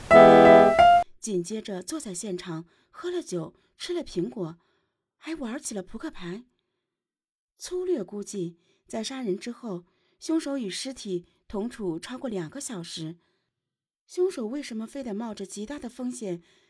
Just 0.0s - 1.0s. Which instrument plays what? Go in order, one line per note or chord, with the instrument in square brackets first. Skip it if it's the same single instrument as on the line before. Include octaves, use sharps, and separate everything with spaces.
[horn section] E3 G#3 B3 E4 G4 [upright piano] E5
[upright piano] E5
F5